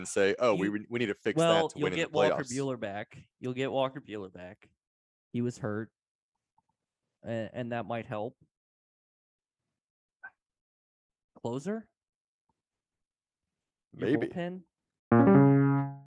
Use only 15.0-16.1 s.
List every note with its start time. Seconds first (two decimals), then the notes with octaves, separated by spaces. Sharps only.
15.12 A#2
15.19 C#4
15.27 G3
15.35 C#3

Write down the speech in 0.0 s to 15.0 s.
and say, oh, we you- we we need to fix well, that to win the playoffs." you'll get Walker playoffs. Bueller back. You'll get Walker Buehler back. He was hurt, and, and that might help. Closer, Your Maybe, bullpen?